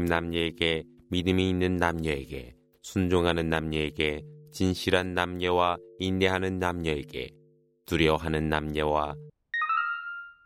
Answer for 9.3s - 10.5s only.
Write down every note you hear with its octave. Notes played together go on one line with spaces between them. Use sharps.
A#6
D#6
E6
F6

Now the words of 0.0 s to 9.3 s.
남녀에게 믿음이 있는 남녀에게 순종하는 남녀에게 진실한 남녀와 인내하는 남녀에게 두려워하는 남녀와